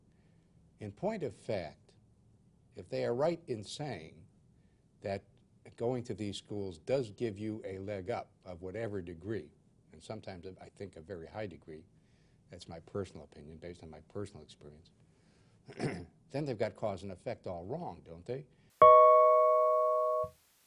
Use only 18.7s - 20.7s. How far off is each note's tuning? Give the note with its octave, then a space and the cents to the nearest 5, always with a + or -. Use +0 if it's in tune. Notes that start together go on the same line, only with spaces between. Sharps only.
B4 +0 D#5 +0 C#6 +0